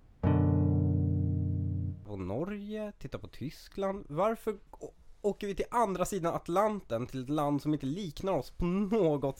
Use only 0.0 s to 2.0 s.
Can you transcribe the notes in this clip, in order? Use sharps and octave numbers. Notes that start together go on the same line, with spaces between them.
F#2 B2 D3